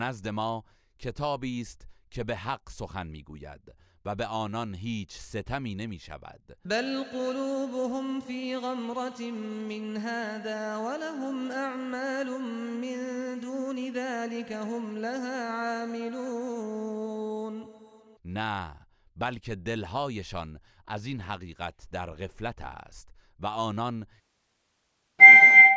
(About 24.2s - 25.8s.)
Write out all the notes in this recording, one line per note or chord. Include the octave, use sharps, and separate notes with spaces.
G5 C7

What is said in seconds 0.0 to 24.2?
نزد ما کتابی است که به حق سخن می‌گوید و به آنان هیچ ستمی نمی شود بل قلوبهم في غمرة من هذا ولهم اعمال من دون ذلك هم لها عاملون. نه بلکه دلهایشان از این حقیقت در غفلت است و آنان